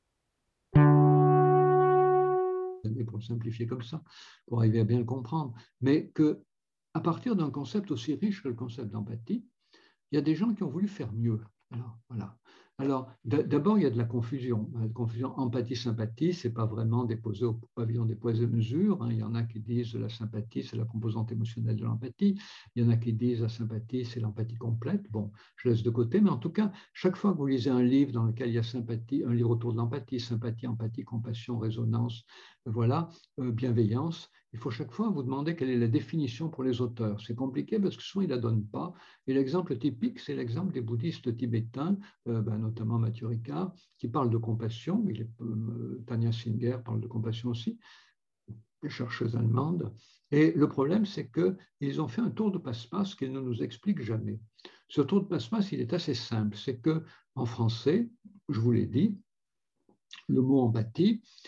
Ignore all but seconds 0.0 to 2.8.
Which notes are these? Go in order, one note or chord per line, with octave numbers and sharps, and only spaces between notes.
D3 F#4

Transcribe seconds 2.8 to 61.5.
années pour simplifier comme ça, pour arriver à bien le comprendre, mais que à partir d'un concept aussi riche que le concept d'empathie, il y a des gens qui ont voulu faire mieux. Alors, voilà. Alors, d'abord, il y a de la confusion. La confusion empathie-sympathie, ce n'est pas vraiment déposé au pavillon des poids et mesures. Hein. Il y en a qui disent la sympathie, c'est la composante émotionnelle de l'empathie. Il y en a qui disent la sympathie, c'est l'empathie complète. Bon, je laisse de côté, mais en tout cas, chaque fois que vous lisez un livre dans lequel il y a sympathie, un livre autour de l'empathie, sympathie, empathie, compassion, résonance, voilà, euh, bienveillance, il faut chaque fois vous demander quelle est la définition pour les auteurs. C'est compliqué parce que souvent ils ne la donnent pas. Et l'exemple typique, c'est l'exemple des bouddhistes tibétains, euh, ben, notamment qui parle de compassion. Il euh, Tania Singer parle de compassion aussi, chercheuse allemande. Et le problème, c'est qu'ils ont fait un tour de passe-passe qu'ils ne nous expliquent jamais. Ce tour de passe-passe, il est assez simple. C'est que en français, je vous l'ai dit, le mot empathie,